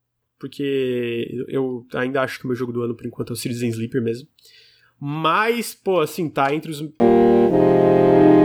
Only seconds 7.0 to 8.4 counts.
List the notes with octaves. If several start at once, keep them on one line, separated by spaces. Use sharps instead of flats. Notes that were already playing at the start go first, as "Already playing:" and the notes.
Already playing: A#2 G3 A#3
C3 F3 G#3 D#4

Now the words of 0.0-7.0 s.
Porque eu ainda acho que o meu jogo do ano, por enquanto, é o Citizen Sleeper mesmo. Mas, pô, assim, tá entre os